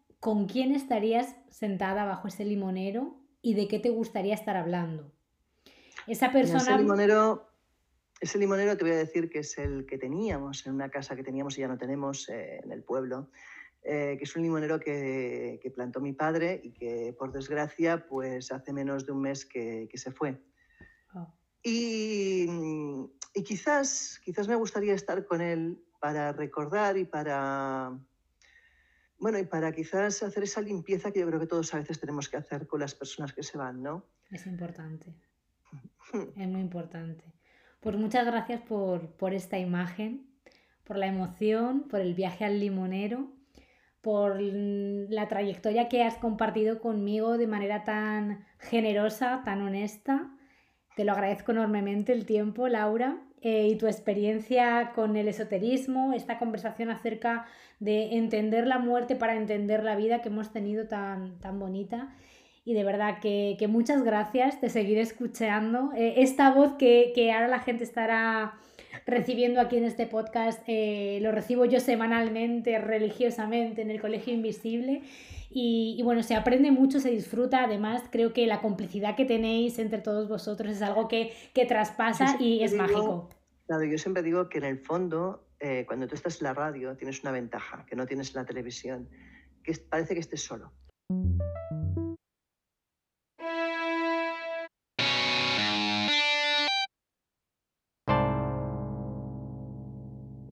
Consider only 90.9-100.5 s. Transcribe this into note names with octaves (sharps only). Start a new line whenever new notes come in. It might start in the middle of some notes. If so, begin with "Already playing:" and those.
F#3
F2
D5
E5
D#3
F#2
E4
E4
B2 C#4
G#2
D4
G5
C2 G#2 C5 D5 A5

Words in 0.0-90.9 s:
con quién estarías sentada bajo ese limonero y de qué te gustaría estar hablando. Esa persona... Ese limonero, ese limonero te voy a decir que es el que teníamos en una casa que teníamos y ya no tenemos eh, en el pueblo. Eh, que es un limonero que, plantó mi padre y que, por desgracia, pues hace menos de un mes que, se fue. Ah. Y, quizás, quizás me gustaría estar con él para recordar y para, bueno, y para quizás hacer esa limpieza que yo creo que todos a veces tenemos que hacer con las personas que se van, ¿no? Es importante. es muy importante. Pues muchas gracias por, por esta imagen, por la emoción, por el viaje al limonero por la trayectoria que has compartido conmigo de manera tan generosa, tan honesta. Te lo agradezco enormemente el tiempo, Laura. Eh, y tu experiencia con el esoterismo, esta conversación acerca de entender la muerte para entender la vida que hemos tenido tan, tan bonita. Y de verdad que, muchas gracias, te seguiré escuchando. Eh, esta voz que, que, ahora la gente estará recibiendo aquí en este podcast, eh, lo recibo yo semanalmente, religiosamente, en el Colegio Invisible. Y, y, bueno, se aprende mucho, se disfruta. Además, creo que la complicidad que tenéis entre todos vosotros es algo que, que traspasa y es mágico. Claro, yo siempre digo que en el fondo, eh, cuando tú estás en la radio, tienes una ventaja que no tienes en la televisión, que parece que estés solo.